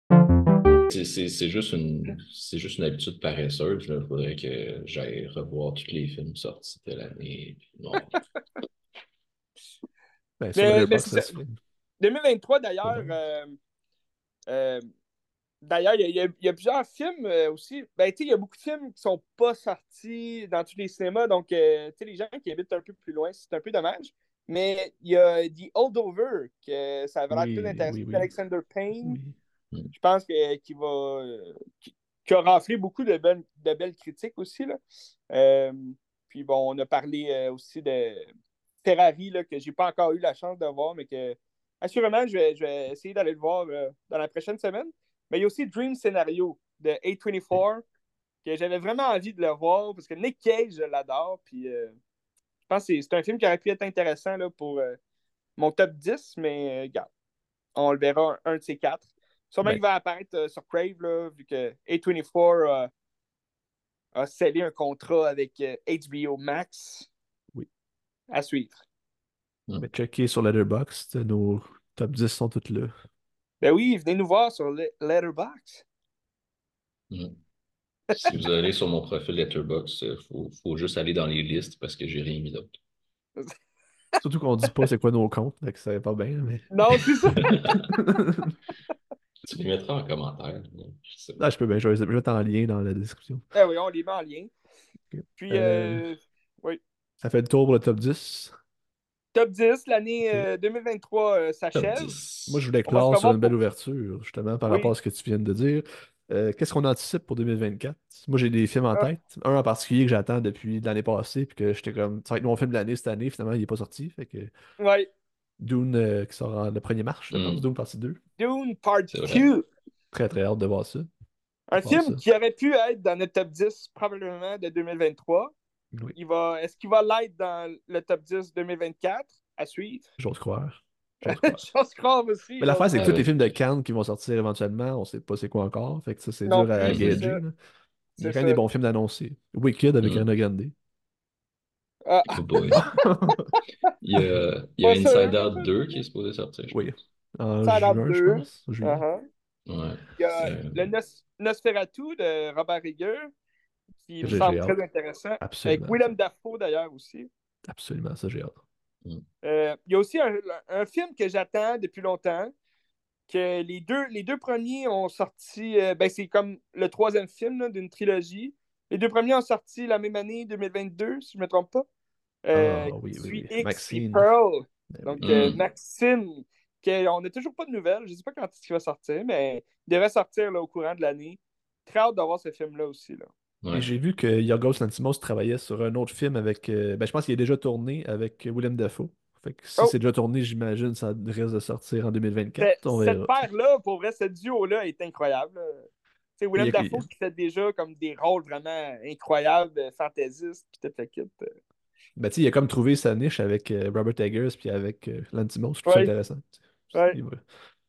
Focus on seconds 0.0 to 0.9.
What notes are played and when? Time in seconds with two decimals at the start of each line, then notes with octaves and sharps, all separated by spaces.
0.10 D3 F3
0.29 F2
0.46 E3 G3
0.65 D2 G4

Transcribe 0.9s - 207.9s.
c'est c'est- c'est juste une, c'est juste une habitude paresseuse. Il faudrait que j'aille revoir tous les films sortis de l'année. puis Non. Ben, sur Mais, mais Letterboxd, c'est ça ça. se fait. 2023, Pas d'ailleurs, euh, euh, D'ailleurs, il y, a- y y plusieurs films euh, aussi. Ben, tu il y a beaucoup de films qui sont pas sortis dans tous les cinémas. Donc, euh, tu sais, les gens qui habitent un peu plus loin, c'est un peu dommage. Mais il y a The Holdover, que ça avait l'air Oui, très intéressant. oui, oui. Alexander Payne, je pense que, qui va. qui, a raflé beaucoup de belles, de belles critiques aussi. Là. Euh, puis bon, on a parlé euh, aussi de Ferrari, là, que j'ai pas encore eu la chance de voir, mais que assurément, je vais, je vais essayer d'aller le voir euh, dans la prochaine semaine. Mais il y a aussi Dream Scenario de A24, que j'avais vraiment envie de le voir, parce que Nick Cage, je l'adore. Puis euh, je pense que c'est un film qui aurait pu être intéressant là, pour euh, mon top 10, mais euh, regarde, on le verra un, un de ces quatre. Sûrement Ben. qu'il va apparaître sur Crave, là, vu que A24 euh, a scellé un contrat avec HBO Max. Oui. À suivre. Mais checker sur Letterboxd, nos top 10 sont toutes là. Ben oui, venez nous voir sur le Letterboxd. Mm. Si vous allez sur mon profil Letterboxd, il faut, faut juste aller dans les listes parce que j'ai rien mis d'autre. Surtout qu'on dit pas c'est quoi nos comptes, donc ça va pas bien, mais. Non, c'est ça. Tu les mettras en commentaire. Je pas. Ah, je peux bien, je vais je vais mettre en lien dans la description. Ah oui, on les met en lien. Puis, Euh, euh, oui. Ça fait le tour pour le top 10. Top 10, l'année euh, 2023 euh, Top s'achève. 10. Moi, je voulais clore sur une belle pour- ouverture, justement, par Oui. rapport à ce que tu viens de dire. Euh, Qu'est-ce qu'on anticipe pour 2024? Moi, j'ai des films en Ah. tête. Un en particulier que j'attends depuis l'année passée, puis que j'étais comme, ça va être mon film de l'année cette année, finalement, il n'est pas sorti. Fait que Ouais. Dune, euh, qui sort en- le 1er mars, je pense, Mm. Dune partie 2. Dune Part C'est vrai. 2. Très, très hâte de voir ça. Un film ça. qui aurait pu être dans notre top 10 probablement de 2023. Oui, Il va, est-ce qu'il va l'être dans le top 10 2024? À suivre. j'ose croire. J'ose croire. J'ose croire aussi. Mais l'affaire, c'est que Ah tous les films de Cannes qui vont sortir éventuellement, on sait pas c'est quoi encore. Fait que ça, c'est dur à plus, gager. Il y a C'est quand même des bons films d'annoncer. Wicked avec Mm. Ariana Grande. Ah, Oh boy. Il y a, il y a. Inside Out 2 qui est supposé sortir. je Oui. En pense. Juillet. uh-huh. pense. Ouais. Il y a le Nos- Nosferatu de Robert Rigueur, qui me J'ai- semble très intéressant. Absolument. Avec Willem Dafoe d'ailleurs aussi. Absolument, ça j'ai hâte. Euh, il y a aussi un, un film que j'attends depuis longtemps, que les deux, les deux premiers ont sorti, euh, ben c'est comme le troisième film d'une trilogie. Les deux premiers ont sorti la même année, 2022, si je ne me trompe pas. Euh, Ah, oui, oui, Maxine. et Pearl. Ben Donc, euh, Mm. Maxime, que- on n'a toujours pas de nouvelles. Je ne sais pas quand est-ce qu'il va sortir, mais il devrait sortir là, au courant de l'année. Très hâte d'avoir ce film-là aussi. Là. Ouais. Et j'ai vu que Yorgos Lanthimos travaillait sur un autre film avec. euh, ben, je pense qu'il est déjà tourné avec Willem Dafoe. Fait que si Oh! c'est déjà tourné, j'imagine ça risque de sortir en Cette, 2024. On cette paire-là, pour vrai, ce duo-là est incroyable. sais, Willem Dafoe qui fait déjà comme des rôles vraiment incroyables, fantaisistes, puis toute la kit. Ben, tu sais, il a comme trouvé sa niche avec euh, Robert Eggers puis avec euh, Lanthimos. Je trouve ça intéressant. Ouais.